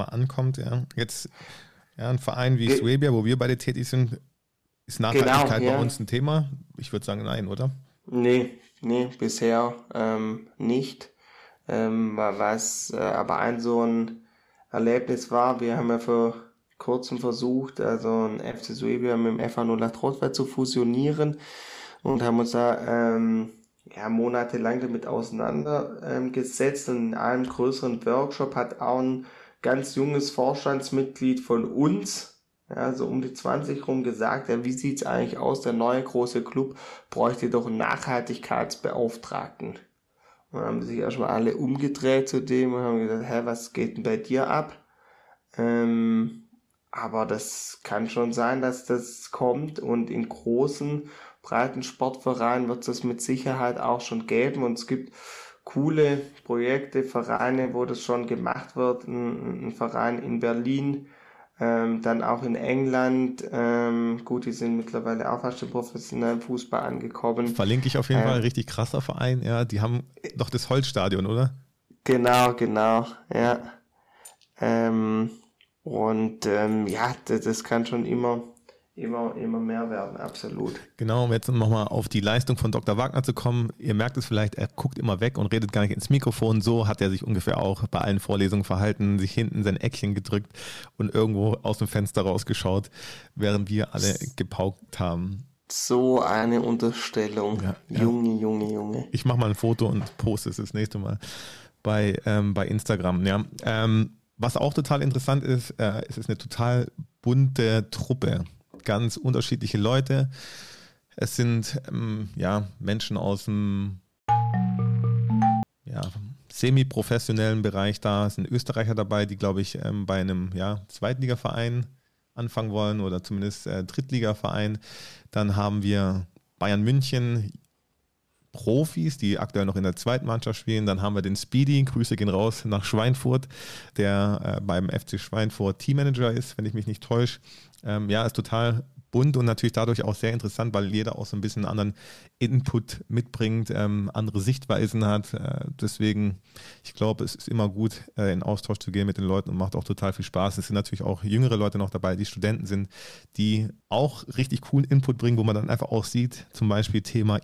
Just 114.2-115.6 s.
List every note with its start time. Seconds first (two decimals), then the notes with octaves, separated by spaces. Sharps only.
114.28 A#2 G#5
114.54 F#3
114.79 A#2
115.04 A#2
115.30 A3
115.42 G5